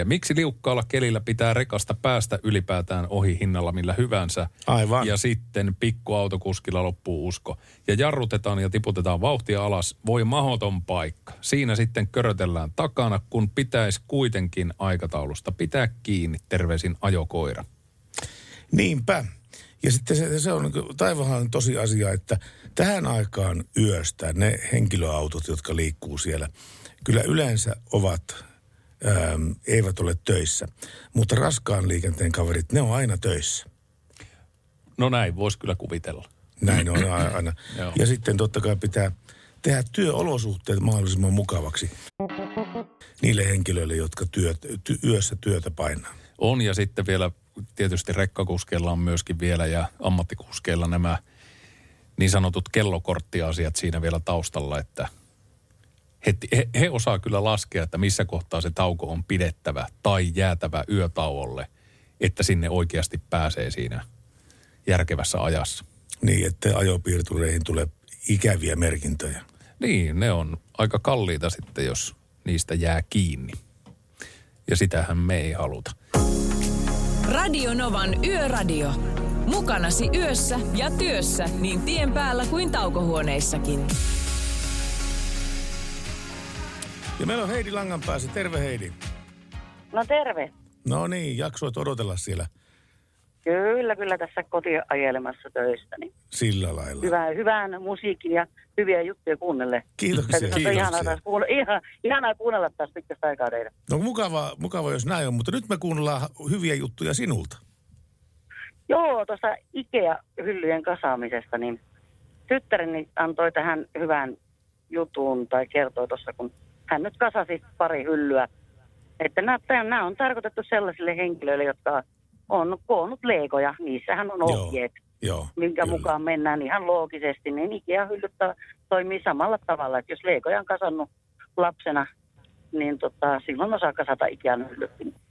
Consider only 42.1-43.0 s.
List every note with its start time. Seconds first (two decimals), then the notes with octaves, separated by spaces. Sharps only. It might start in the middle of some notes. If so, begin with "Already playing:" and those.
42.20 G3
42.29 G2
42.38 G3
42.57 F2 A3
42.75 A#3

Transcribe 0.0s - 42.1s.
Miksi liukkaalla kelillä pitää rekasta päästä ylipäätään ohi hinnalla millä hyvänsä? Aivan. Ja sitten pikkuautokuskilla loppuu usko. Ja jarrutetaan ja tiputetaan vauhtia alas. Voi mahoton paikka. Siinä sitten körötellään takana, kun pitäisi kuitenkin aikataulusta pitää kiinni. Terveisin ajokoira. Niinpä. Ja sitten se, se on niin taivahan tosi asia, että tähän aikaan yöstä ne henkilöautot, jotka liikkuu siellä, kyllä yleensä ovat, ähm, eivät ole töissä. Mutta raskaan liikenteen kaverit, ne on aina töissä. No näin, voisi kyllä kuvitella. Näin on aina. Ja sitten totta kai pitää tehdä työolosuhteet mahdollisimman mukavaksi